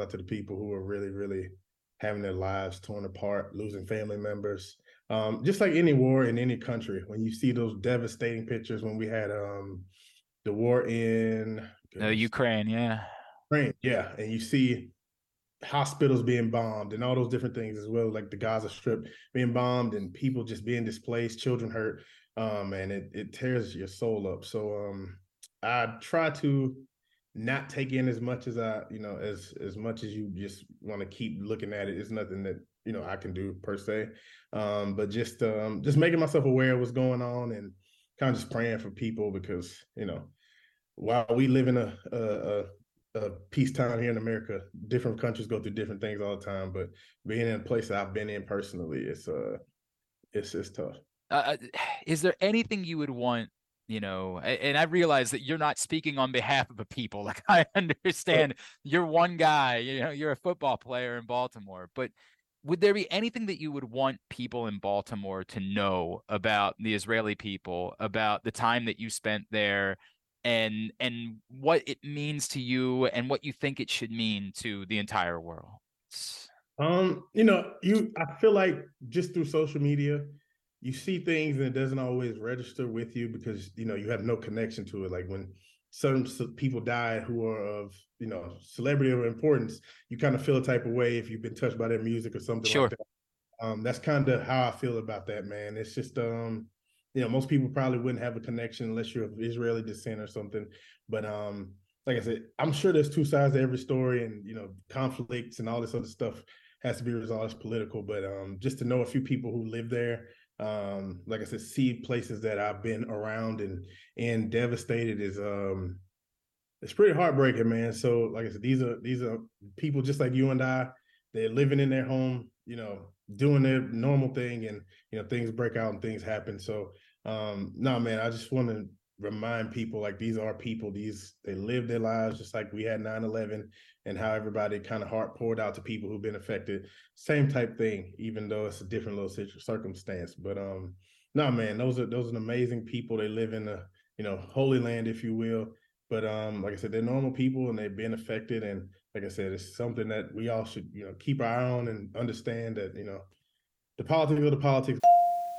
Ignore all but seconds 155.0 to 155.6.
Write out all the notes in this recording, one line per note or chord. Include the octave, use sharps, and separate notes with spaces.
F5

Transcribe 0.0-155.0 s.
out to the people who are really, really having their lives torn apart, losing family members. Um, just like any war in any country, when you see those devastating pictures, when we had um, the war in uh, Ukraine, yeah, Ukraine, yeah, and you see hospitals being bombed and all those different things as well, like the Gaza Strip being bombed and people just being displaced, children hurt, um, and it it tears your soul up. So um, I try to not take in as much as I, you know, as as much as you just want to keep looking at it. It's nothing that you know I can do per se, um, but just um, just making myself aware of what's going on and kind of just praying for people because you know while we live in a a, a, peacetime here in America, different countries go through different things all the time. But being in a place that I've been in personally, it's uh, it's it's tough. Uh, uh is there anything you would want you know and i realize that you're not speaking on behalf of a people like i understand you're one guy you know you're a football player in baltimore but would there be anything that you would want people in baltimore to know about the israeli people about the time that you spent there and and what it means to you and what you think it should mean to the entire world? Um you know you i feel like just through social media you see things and it doesn't always register with you because you know you have no connection to it. Like when certain people die who are of you know celebrity or importance you kind of feel a type of way if you've been touched by their music or something sure. like that. Um, that's kind of how i feel about that man. It's just um you know most people probably wouldn't have a connection unless you're of israeli descent or something. But um like i said i'm sure there's two sides to every story and you know conflicts and all this other stuff has to be resolved. As political. But um just to know a few people who live there um like i said see places that i've been around and and devastated is um it's pretty heartbreaking man. So like i said these are these are people just like you and i they're living in their home you know doing their normal thing and you know things break out and things happen. So um no man i just want to remind people like these are people. These they live their lives just like we had 9-11 and how everybody kind of heart poured out to people who've been affected. Same type thing even though it's a different little circumstance. But um no man those are those are amazing people. They live in a you know holy land if you will. But um like i said they're normal people and they've been affected and like i said it's something that we all should you know keep our eye on and understand that you know the politics are the politics